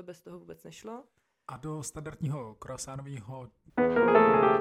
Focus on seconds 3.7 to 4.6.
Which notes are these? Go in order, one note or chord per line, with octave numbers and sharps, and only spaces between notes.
E2 B3 B4
A#3 A#4
F3
G#4
A3 A4
C#3
G#4
G4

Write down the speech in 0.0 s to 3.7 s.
bez toho vůbec nešlo. A do standardního croissantového